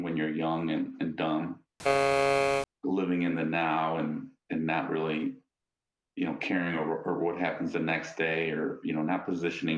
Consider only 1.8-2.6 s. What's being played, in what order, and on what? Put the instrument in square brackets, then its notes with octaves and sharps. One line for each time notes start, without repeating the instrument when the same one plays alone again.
[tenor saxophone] C#3